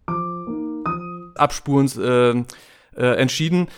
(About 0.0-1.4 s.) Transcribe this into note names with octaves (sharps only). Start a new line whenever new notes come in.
F3 D6
A#3 D#4
F3 D#6